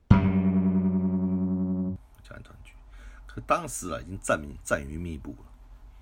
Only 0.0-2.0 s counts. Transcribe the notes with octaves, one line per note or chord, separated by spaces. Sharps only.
F#2 G3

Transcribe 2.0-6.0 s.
家人团聚。可当时啊，已经战民战云密布了。